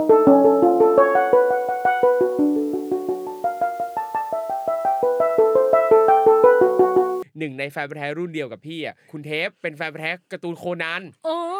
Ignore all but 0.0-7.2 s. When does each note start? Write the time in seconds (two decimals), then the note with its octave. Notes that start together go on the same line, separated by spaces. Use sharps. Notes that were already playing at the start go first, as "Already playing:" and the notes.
Already playing: D#4
0.09 A4
0.27 C#4
0.45 A4
0.62 F4
0.80 A4
0.98 C#5
1.15 F#5
1.33 B4
1.51 F#5
1.69 F#5
1.85 F#5
2.03 B4
2.21 F#4
2.39 D4
2.56 A4
2.74 F#4
2.92 F#4
3.09 F#4
3.27 A5
3.44 F5
3.62 F5
3.80 F5
3.97 A5
4.15 A5
4.33 E5
4.50 G5
4.68 E5
4.85 G5
5.03 B4
5.20 E5
5.38 A4
5.55 C5
5.73 E5
5.91 A4
6.08 G5
6.26 A4
6.44 B4
6.61 F#4
6.79 F#4
6.96 F#4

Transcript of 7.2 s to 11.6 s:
หนึ่งในแฟนพันธ์แท้รุ่นเดียวกับพี่อะคุณเทปเป็นแฟนพันธ์แท้การ์ตูนโคนันโอ้